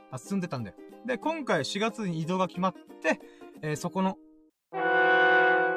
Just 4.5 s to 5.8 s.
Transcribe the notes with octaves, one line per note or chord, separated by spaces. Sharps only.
E3 F3 F#4